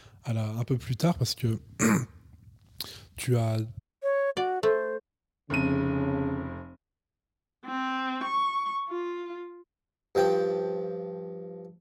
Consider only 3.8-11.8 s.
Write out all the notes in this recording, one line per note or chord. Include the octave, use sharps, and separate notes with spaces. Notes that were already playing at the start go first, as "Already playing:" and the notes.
C#5
F#4 D5
A3 C5
F1 F2 C#3 D#7
C4
C#6
F4
G2 F3 G5